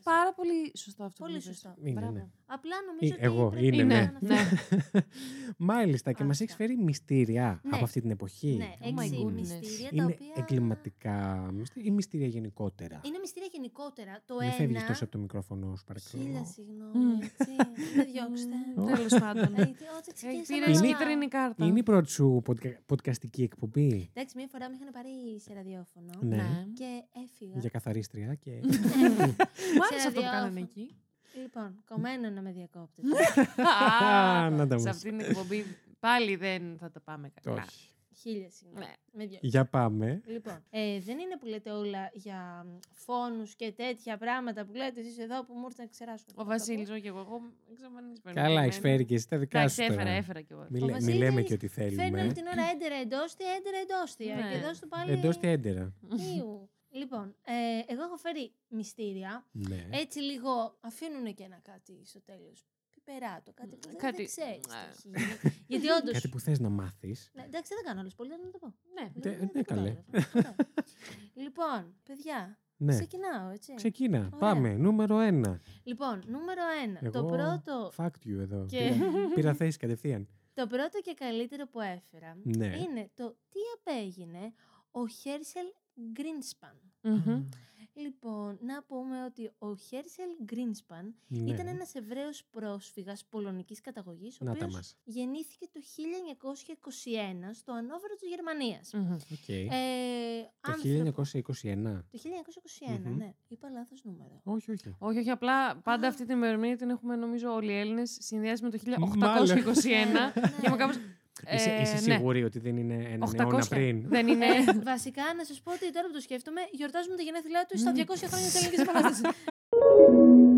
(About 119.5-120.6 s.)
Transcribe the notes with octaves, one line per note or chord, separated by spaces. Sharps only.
A#4
C#5
G#4
E4
B3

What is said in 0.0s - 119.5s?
πάρα πολύ σωστό αυτό Πολύ που είπες. σωστό. Είναι, Μπράβο. ναι. Απλά νομίζω Ε, ότι εγώ, πρέπει είναι, να ναι. αναφέρουμε. Μάλιστα, και μας Αυτά. έχει φέρει μυστήρια Ναι. από αυτή την εποχή. Ναι, Oh my έξι goodness. μυστήρια τα Είναι οποία... εγκληματικά μυστήρια ή μυστήρια γενικότερα. Είναι μυστήρια γενικότερα. Το Μην ένα... φεύγει τόσο από το μικρόφωνο, σου παρακαλώ. Χίλια συγγνώμη, έτσι. Δεν διώξτε. Τέλος πάντων. Ε, τι- Ό,τι Ε, ξεκίνησα Πήρε να- κίτρινη κάρτα. Είναι η πρώτη σου podca- podcastική εκπομπή. Εντάξει, μία φορά με είχαν πάρει σε ραδιόφωνο Ναι. και έφυγα. Για καθαρίστρια και. Μου άρεσε σε αυτό που κάνανε ραδιόφωνο. εκεί. Λοιπόν, κομμένο να με διακόπτετε. Α, να τα Σε μας. αυτή την εκπομπή πάλι δεν θα τα πάμε καλά. Όχι. Χίλια συγγνώμη. Ναι. Με διώξτε. Για πάμε. Λοιπόν, ε, δεν είναι που λέτε όλα για φόνους και τέτοια πράγματα που λέτε εσείς εδώ που μου ήρθαν να ξεράσω. Ο Βασίλης, όχι εγώ. Εγώ εξαφανισμένο. Καλά, έχει φέρει και εσύ τα δικά Εντάξει, σου. έφερα, τώρα. έφερα κι εγώ. Μη, Ο λέ- μη Βασίλης λέμε και ό,τι Φέρνει θέλουμε. όλη την ώρα έντερα εντόστια, έντερα εντόστια. Ναι. Και εδώ στο πάλι. Εντός έντερα. Ιου. Λοιπόν, ε, εγώ έχω φέρει μυστήρια. Ναι. Έτσι λίγο αφήνουν και ένα κάτι στο τέλος. Πιπεράτο, κάτι που δεν, Κάτι- δεν ξέρεις τι Ναι. έχει γίνει. Γιατί όντω. Κάτι που θες να μάθεις. Ναι, εντάξει, δεν κάνω άλλο πολύ, να το πω. Ναι. Τε- Δεν- ναι, δεν καλέ. κατάλαβα. Ωραία. λοιπόν, παιδιά, Ναι. ξεκινάω, έτσι. Ξεκίνα. Πάμε. Νούμερο ένα. Λοιπόν, νούμερο ένα. Εγώ Το πρώτο, Fuck you εδώ. Και- Πήρα, πήρα θέση κατευθείαν. το πρώτο και καλύτερο που έφερα Ναι. είναι το τι απέγινε ο Χέρσελ Γκρίνσπαν. Μμμ. Λοιπόν, να πούμε ότι ο Χέρσελ Γκρίνσπαν Ναι. ήταν ένας Εβραίος πρόσφυγας πολωνικής καταγωγής, ο Να τα οποίος μας. γεννήθηκε το 1921 στο Ανόβερο της Γερμανίας. Μμμ. Οκ. Ε, Το άνθρωπο- 1921. Το 1921, Μμμ. ναι. Είπα λάθος νούμερο. Όχι, όχι. Όχι, όχι, απλά πάντα αυτή την ημερομηνία την έχουμε νομίζω όλοι οι Έλληνες συνδυάσει με το Μάλλον. 1821. και είμαι κάπως. Είσαι, ε, είσαι ναι. σίγουρη ότι δεν είναι ένα 800. αιώνα πριν; Δεν είναι. Ε, βασικά, να σας πω ότι τώρα που το σκέφτομαι, γιορτάζουμε τα γενέθλιά του στα 200 χρόνια της Ελληνικής Επανάστασης.